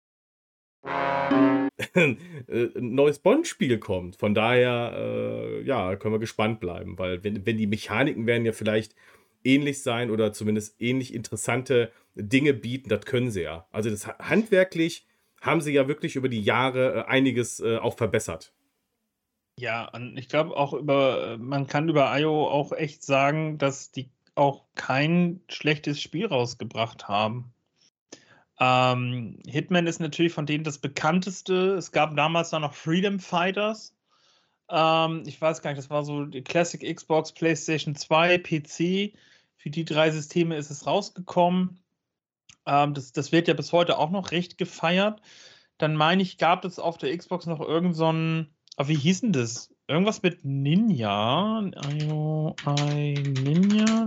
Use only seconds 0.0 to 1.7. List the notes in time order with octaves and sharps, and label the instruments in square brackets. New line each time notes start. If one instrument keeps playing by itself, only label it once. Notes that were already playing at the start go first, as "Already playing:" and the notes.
[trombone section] F2 C#3
[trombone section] C3 [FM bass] C#4